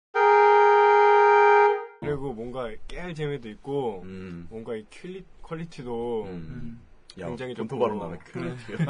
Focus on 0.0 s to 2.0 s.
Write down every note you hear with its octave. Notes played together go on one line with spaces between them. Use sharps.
G#4 A#4 G5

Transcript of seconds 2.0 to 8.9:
그리고 뭔가 깨알 재미도 있고 음. 뭔가 이 quali, quality도 음. 음. 야, 굉장히 좀 뭐- 나네.